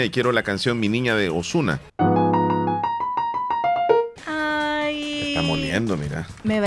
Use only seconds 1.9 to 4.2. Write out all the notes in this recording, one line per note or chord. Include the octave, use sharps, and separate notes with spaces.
G#2 F3 B3 F#5
G#5
A#5
A#5
G#5
A#5
B5
A#5
B5
A#5
F5
F5
A#4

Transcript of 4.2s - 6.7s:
Ay. Está moliendo, mira. Me va